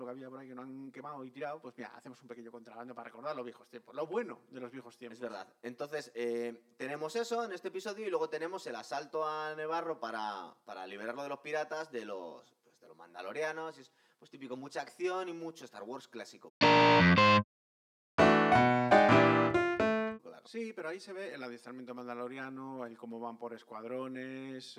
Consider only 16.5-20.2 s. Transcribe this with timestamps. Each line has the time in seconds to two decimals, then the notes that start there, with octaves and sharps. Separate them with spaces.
16.63 D4 A#4
17.00 F2
17.17 G#2 C5
18.18 E3 A3 D4 F#4
18.52 B2 F#5
18.91 G#3 D#4 D5 F#5 G5
19.09 A#2 E3 D4 E4 G4
19.54 F4
19.80 A3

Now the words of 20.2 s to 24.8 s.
claro. Sí, pero ahí se ve el adiestramiento mandaloriano, el cómo van por escuadrones,